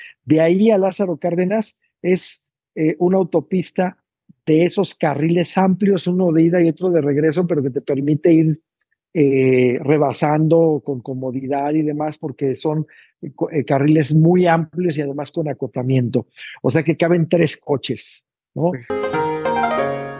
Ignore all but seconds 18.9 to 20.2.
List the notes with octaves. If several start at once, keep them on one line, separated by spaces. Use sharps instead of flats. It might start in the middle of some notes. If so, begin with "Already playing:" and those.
Already playing: G#3 C4 G#4
C5
D#3 A#4
A#3 C5
G5
F5
D#5
C#3 C#5